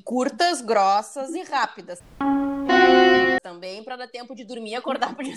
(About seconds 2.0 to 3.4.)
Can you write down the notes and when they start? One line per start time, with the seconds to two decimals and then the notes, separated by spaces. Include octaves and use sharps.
2.21 C#4
2.69 C4 F4 F#4 F#5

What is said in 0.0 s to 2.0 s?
curtas, grossas e rápidas